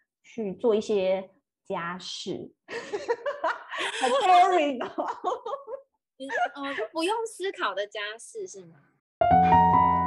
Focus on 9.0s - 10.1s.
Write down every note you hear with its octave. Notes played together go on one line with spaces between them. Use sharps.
F5
F2 F#5
F2 A#5
F2 B5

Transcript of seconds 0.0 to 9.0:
去做一些家事。很 boring 哦，哦，不用思考的家事是吗？